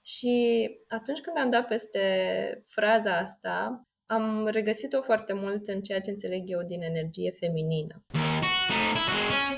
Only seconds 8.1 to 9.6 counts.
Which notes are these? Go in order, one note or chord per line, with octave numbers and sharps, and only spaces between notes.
D#2
F#4
A3 D#4
E4
G#3 F#4
C#4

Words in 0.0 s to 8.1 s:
Și atunci când am dat peste fraza asta, am regăsit-o foarte mult în ceea ce înțeleg eu din energie feminină.